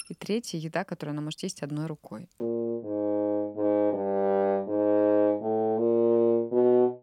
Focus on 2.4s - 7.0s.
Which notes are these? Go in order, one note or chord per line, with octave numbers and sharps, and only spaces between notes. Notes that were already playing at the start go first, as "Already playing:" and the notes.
Already playing: A#2
G#2
G#2
G2
G#2
A2
A#2
B2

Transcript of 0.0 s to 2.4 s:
И третья— еда, которую она может есть одной рукой.